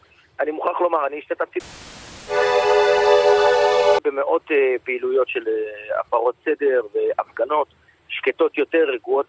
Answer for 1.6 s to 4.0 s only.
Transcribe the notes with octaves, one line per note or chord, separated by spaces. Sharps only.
G#4 B4 D5 F#5 A5